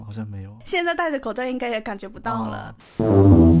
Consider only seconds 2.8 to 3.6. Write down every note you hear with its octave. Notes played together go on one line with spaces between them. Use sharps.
A2
G2
G2
E2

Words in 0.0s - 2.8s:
好像没有。现在戴着口罩应该也感觉不到了。